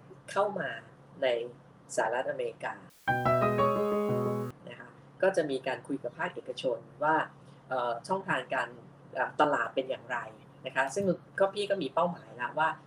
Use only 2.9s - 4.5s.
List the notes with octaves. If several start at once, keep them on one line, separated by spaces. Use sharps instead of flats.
B2 G5 G6
B2 E5 E6
G#3 D#5 D#6
G#3 C#5 C#6
G#3
G#3
B2
G#3